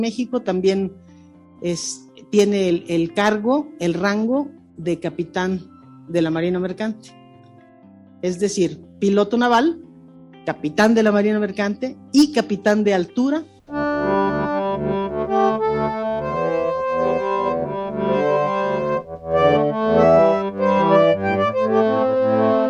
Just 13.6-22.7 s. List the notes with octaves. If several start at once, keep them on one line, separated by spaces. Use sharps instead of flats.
D2 D4
D2
G3
D2
G3
G3
D2
G3
D2
A3
A3 G4
D2
D2 A4
A3
A3
D2
E2 C5
E3
E2
E2
E2
G3
G3
E2
D2
G3
D2
G3
D3 C5
G3
G3
D2
E2
E2
E2
E2
D3 D5
A3
A3
E2
E3 E5
G3
G2
G2
G3 C5
E3
G2 D5
G2
A2 G5
A2 D5
A2 C5
A3 G4
A2 C4
A2
A2
A3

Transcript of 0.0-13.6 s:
México también es, tiene el, el cargo, el rango de capitán de la Marina Mercante. Es decir, piloto naval, capitán de la Marina Mercante y capitán de altura